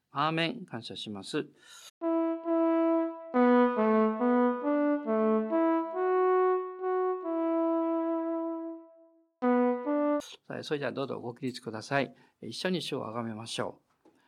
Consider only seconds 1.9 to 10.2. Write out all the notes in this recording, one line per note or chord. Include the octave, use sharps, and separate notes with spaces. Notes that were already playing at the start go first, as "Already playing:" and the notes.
E4
E4
B3
A3
B3
D4
A3
E4
F#4
F#4
E4
B3
D4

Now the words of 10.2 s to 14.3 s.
それではどうぞご起立ください。一緒に主をあがめましょう。